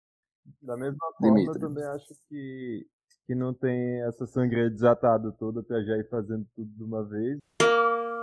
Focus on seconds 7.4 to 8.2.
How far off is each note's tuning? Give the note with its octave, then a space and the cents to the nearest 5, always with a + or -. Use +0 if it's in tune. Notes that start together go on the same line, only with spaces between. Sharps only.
A#3 +0 D6 -35